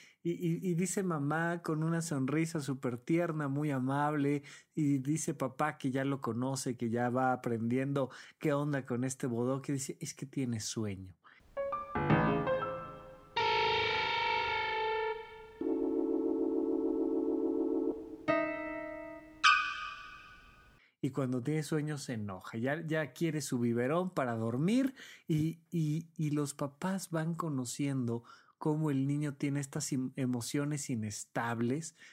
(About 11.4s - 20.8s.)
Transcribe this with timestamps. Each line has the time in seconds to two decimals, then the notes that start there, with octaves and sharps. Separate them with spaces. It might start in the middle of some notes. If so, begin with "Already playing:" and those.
11.57 C#5
11.72 D6
11.95 G1
12.10 A1
12.27 C#3
12.47 C5
12.62 E6
13.37 A4 A#4
15.61 C#4 D#4 E4 F#4 A4
18.28 D#4 E5
19.44 D6 D#6 F#6 G6 D#7 E7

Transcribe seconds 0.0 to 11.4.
y, y, dice mamá con una sonrisa súper tierna, muy amable y dice papá que ya lo conoce, que ya va aprendiendo qué onda con este bodó, que dice es que tiene sueño